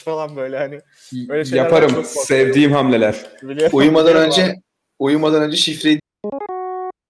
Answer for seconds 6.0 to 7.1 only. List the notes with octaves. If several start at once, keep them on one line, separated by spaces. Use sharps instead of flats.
G#3
C#4
G#4
F#4